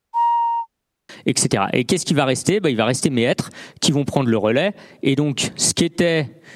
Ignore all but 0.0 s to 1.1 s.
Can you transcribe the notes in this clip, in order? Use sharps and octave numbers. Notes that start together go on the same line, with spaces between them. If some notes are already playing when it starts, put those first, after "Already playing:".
A#5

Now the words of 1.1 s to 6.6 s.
etc. Et qu'est-ce qui va rester? Ben, Il va rester mes hêtres qui vont prendre le relais. Et donc ce qui était